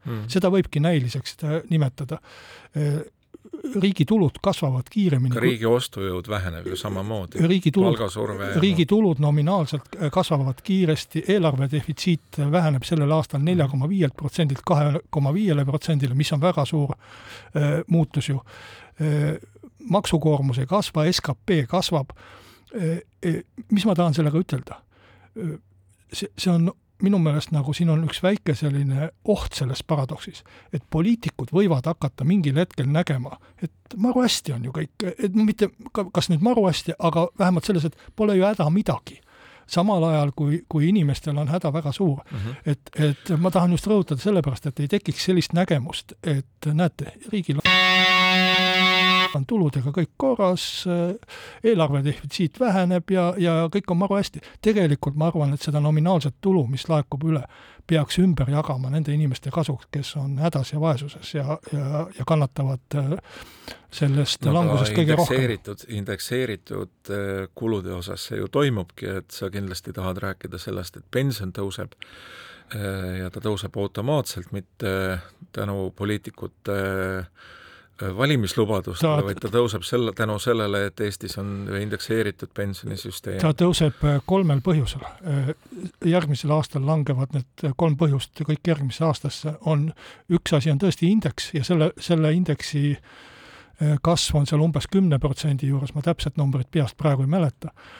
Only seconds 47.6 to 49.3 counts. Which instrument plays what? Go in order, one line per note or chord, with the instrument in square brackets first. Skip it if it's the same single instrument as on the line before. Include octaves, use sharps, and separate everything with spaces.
[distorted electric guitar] F#4 C#5